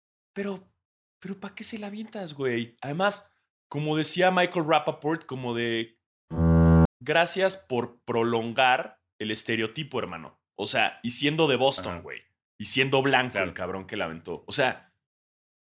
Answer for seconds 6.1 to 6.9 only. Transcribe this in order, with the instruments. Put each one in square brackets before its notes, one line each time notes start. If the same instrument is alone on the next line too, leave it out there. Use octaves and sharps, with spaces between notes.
[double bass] E2